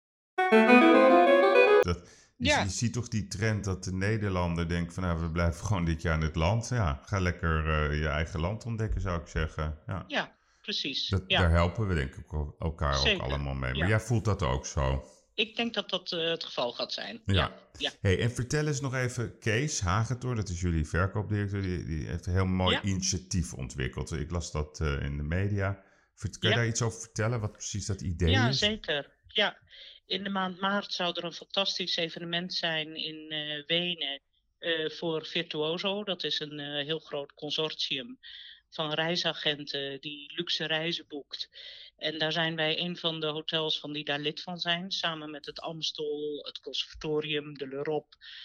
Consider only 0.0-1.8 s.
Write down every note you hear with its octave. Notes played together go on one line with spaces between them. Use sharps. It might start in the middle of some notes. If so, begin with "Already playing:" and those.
F#4
A3
B3
E4
C4
F4
C#5
G4
B4
G#4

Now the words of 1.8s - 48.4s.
dat je, Ja. je ziet toch die trend dat de Nederlander denkt van nou, we blijven gewoon dit jaar in het land. Ja, ga lekker je eigen land ontdekken, zou ik zeggen. Ja, Ja, precies. dat, ja. Daar helpen we denk ik elkaar ook allemaal mee. Maar Ja. jij voelt dat ook zo. Ik denk dat dat eh, het geval gaat zijn. Ja. Ja. Ja. Hey, en vertel eens nog even, Kees Hagentoor, dat is jullie verkoopdirecteur, die, die heeft een heel mooi Ja. initiatief ontwikkeld. Ik las dat eh, in de media. Kun je Ja. daar iets over vertellen, wat precies dat idee Ja, is? zeker. Ja, in de maand maart zou er een fantastisch evenement zijn in eh, Wenen voor Virtuoso. Dat is een heel groot consortium van reisagenten die luxe reizen boekt. En daar zijn wij een van de hotels van die daar lid van zijn, samen met het Amstel, het Conservatorium, de L'Europe,